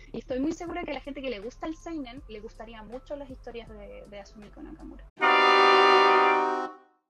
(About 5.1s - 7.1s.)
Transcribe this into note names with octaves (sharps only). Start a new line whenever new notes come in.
B3 C4 D#4 F#4 G4 D5 F5